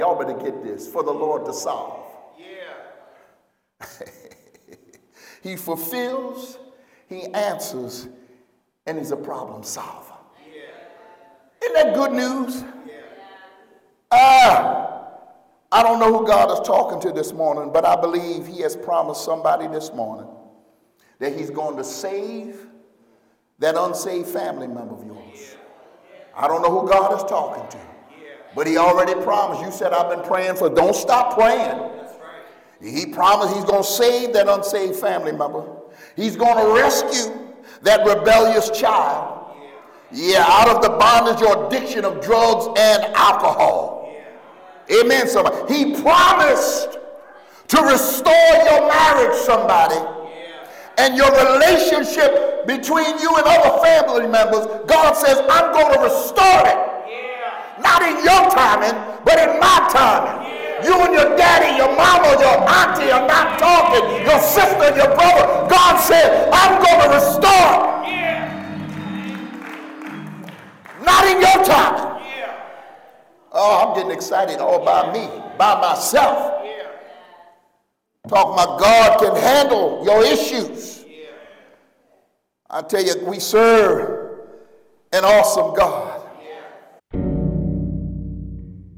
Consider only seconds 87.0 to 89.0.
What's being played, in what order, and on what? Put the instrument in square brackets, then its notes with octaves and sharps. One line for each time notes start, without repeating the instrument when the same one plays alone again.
[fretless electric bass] A#1 F#2 D3 D#3